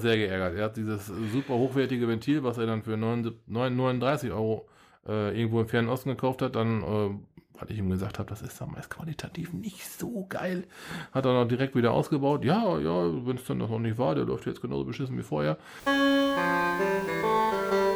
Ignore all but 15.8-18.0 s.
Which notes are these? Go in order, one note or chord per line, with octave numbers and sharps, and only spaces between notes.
C#4
F3
G3
E3
A3
G3
G3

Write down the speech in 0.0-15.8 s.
sehr geärgert. Er hat dieses super hochwertige Ventil, was er dann für 39 Euro äh, irgendwo im Fernen Osten gekauft hat, dann, äh, weil ich ihm gesagt habe, das ist damals qualitativ nicht so geil, hat er noch direkt wieder ausgebaut. Ja, ja, wenn es dann noch nicht war, der läuft jetzt genauso beschissen wie vorher,